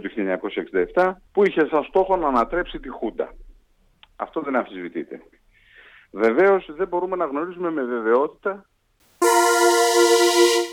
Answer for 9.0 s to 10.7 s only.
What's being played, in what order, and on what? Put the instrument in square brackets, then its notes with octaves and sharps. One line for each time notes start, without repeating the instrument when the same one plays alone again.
[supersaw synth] F4 A#4 B5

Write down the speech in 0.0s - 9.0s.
του 1967 που είχε σαν στόχο να ανατρέψει τη Χούντα. Αυτό δεν αμφισβητείται. Βεβαίως δεν μπορούμε να γνωρίζουμε με βεβαιότητα